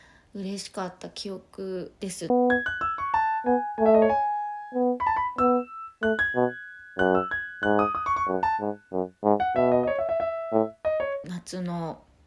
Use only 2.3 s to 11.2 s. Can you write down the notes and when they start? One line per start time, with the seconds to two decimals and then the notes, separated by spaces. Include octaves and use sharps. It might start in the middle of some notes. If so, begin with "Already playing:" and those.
Already playing: B3
2.50 G#6
2.66 F#6
2.81 E6
2.98 C#6
3.14 A5
3.46 B3 G#5
3.78 A3 G#5
3.86 E5
3.94 D#5
4.02 C#5
4.10 G#5
4.74 B3
5.00 B5
5.07 A5
5.16 B5
5.38 B3 E6
6.02 A3 F#6
6.19 G#6
6.35 B2
6.98 F#2 F#6
7.15 E6
7.31 G#6
7.63 G#2 F#6
7.79 D#6
7.95 D#6
8.06 C#6
8.16 C#6
8.27 F#2
8.43 A5
8.60 G#2
8.92 F#2
9.24 G#2
9.40 F#5
9.55 B2 E5
9.72 D#5
9.83 D#5
9.87 C#5
9.99 E5
10.09 E5
10.20 E5
10.52 A2
10.85 D#5
11.00 C#5